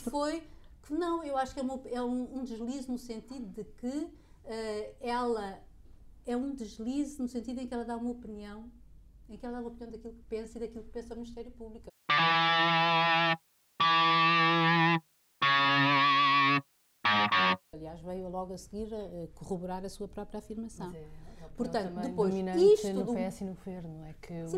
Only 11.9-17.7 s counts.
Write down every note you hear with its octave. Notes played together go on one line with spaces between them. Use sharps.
D3
E3
E3
C#3
G#2
F#2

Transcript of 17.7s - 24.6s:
Aliás, veio logo a seguir a corroborar a sua própria afirmação. Mas é, é Portanto, depois, isto no do- PS e no Governo, é que Sim,